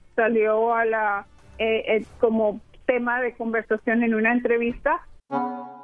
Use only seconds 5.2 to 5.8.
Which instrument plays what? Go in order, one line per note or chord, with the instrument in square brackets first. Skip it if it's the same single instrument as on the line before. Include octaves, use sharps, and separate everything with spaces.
[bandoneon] C#3 C#4 [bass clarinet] B3